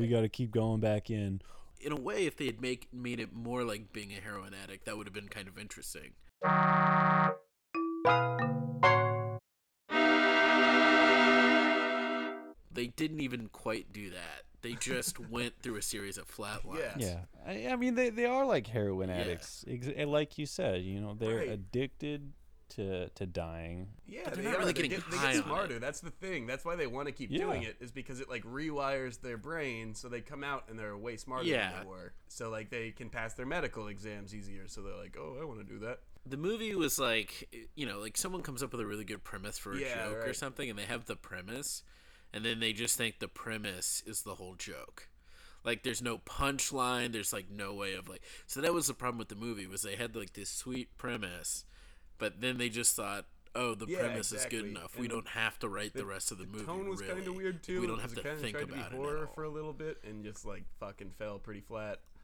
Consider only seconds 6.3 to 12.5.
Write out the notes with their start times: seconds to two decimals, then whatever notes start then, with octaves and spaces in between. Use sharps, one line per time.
6.43 D#3 F#3
7.75 E4
8.05 B2 B4 F5 G#5 D#6
8.39 D3 A#3
8.83 A2 C#5 F#5 C6
9.92 B3 D#4 G4 E5 F5